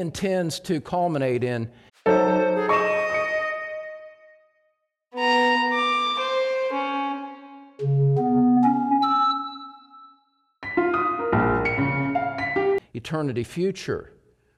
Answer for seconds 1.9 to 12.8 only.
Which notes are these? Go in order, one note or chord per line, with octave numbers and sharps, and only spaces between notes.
F#3 D#4 A4 C5
G#4
D#5 C#6 E7
D#6 C#7
B3 A#5
D6
C5
C#4
C#3
B3
C#4
E6
B6
F4
D#6
A#4
A#1
C#7
C#3
F5
B6
G4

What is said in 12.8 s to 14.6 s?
eternity future.